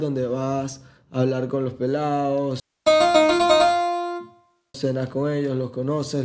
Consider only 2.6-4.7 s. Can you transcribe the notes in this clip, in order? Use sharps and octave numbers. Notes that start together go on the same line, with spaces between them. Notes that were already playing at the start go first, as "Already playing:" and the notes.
D#4
F4
D#4
F4
F4
D#4
F4